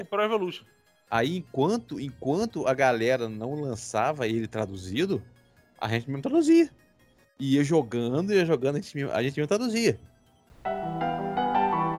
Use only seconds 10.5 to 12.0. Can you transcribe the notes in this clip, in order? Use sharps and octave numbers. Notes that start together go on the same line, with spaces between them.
G3 E5 F#5
E3
B3 F5 G5
G3
B3 F#5 G#5
G3 G5 A5
E3 B5 C#6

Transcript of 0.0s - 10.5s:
Pro Evolution. Aí, enquanto, enquanto a galera não lançava ele traduzido, a gente mesmo traduzia. Ia jogando, ia jogando, a gente mesmo, a gente mesmo traduzia.